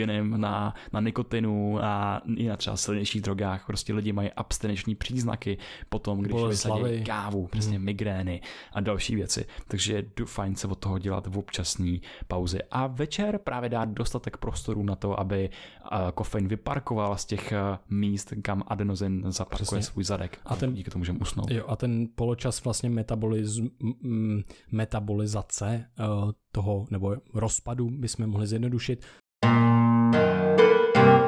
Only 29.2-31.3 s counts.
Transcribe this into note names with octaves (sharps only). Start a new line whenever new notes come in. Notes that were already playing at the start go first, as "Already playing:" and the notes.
A#2
F#2 D#3
A#3 A4 B4
G2 C3 A#3